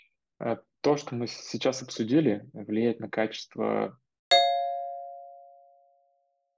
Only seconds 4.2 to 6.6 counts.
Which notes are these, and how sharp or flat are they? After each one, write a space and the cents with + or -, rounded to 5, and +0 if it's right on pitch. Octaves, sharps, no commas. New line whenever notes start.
C#5 +0 F5 +0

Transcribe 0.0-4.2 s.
э то, что мы сейчас обсудили, влияет на качество